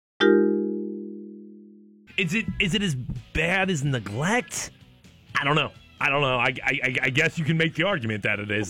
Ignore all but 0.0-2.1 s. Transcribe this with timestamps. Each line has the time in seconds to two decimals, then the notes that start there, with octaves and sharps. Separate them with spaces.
0.20 G#3 D#4 F4 G4 A#4 G6